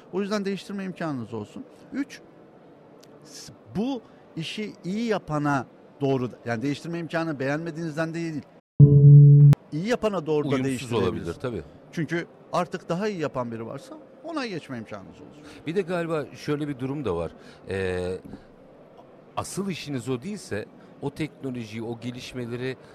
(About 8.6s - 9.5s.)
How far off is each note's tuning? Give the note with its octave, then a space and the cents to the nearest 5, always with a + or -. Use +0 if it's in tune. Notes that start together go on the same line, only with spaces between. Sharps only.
D3 -35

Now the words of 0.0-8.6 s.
O yüzden değiştirme imkanınız olsun. Üç, bu işi iyi yapana doğru, yani değiştirme imkanı beğenmediğinizden değil,